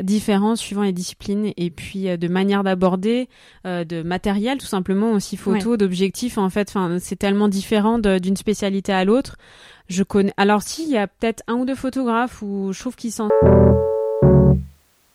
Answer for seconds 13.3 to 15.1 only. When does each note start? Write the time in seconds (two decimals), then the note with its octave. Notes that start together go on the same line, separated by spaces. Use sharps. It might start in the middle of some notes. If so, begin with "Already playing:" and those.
Already playing: A4 C#5
13.42 E2 B2 G3
14.22 D2 C#3 F#3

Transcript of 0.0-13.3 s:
différents suivant les disciplines et puis euh, de manière d'aborder, euh, de matériel tout simplement aussi photo, d'objectifs en fait. Enfin, c'est tellement différent d'une spécialité à l'autre. Je connais. Alors si, il y a peut-être un ou deux photographes où je trouve qu'ils s'en